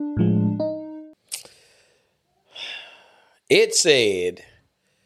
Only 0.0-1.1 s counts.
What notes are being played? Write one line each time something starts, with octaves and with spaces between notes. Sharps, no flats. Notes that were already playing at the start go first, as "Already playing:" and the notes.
Already playing: D4
A2 F3 G#3
D#4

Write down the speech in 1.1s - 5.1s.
It said